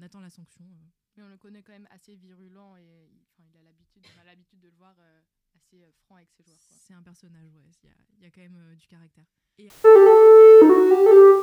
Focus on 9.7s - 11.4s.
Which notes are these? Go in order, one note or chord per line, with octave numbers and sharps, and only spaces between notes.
A4
G4
A4
D#4
F#4
G4
A4
G4